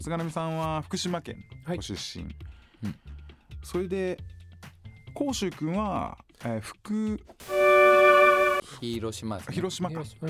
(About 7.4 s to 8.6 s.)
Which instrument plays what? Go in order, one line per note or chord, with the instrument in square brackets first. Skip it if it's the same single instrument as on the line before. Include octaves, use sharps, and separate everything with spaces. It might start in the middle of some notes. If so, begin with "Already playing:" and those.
[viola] F#4 D5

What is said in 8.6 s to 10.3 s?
広島ですね。広島か。広島。